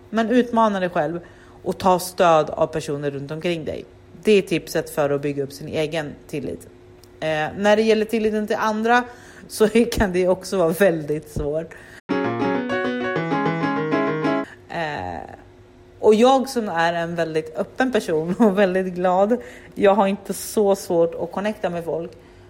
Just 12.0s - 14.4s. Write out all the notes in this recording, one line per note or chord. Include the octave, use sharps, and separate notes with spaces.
F#3 C#4 G#4
A#2
F#3 C#4 G#4
B3
F#4 C#5
B3
F#4 C#5
E3
G#3 C#4 G#4
E3
G#3 C#4 G#4
D#3
G#3 C#4 E4
D#3
G#3 C#4 E4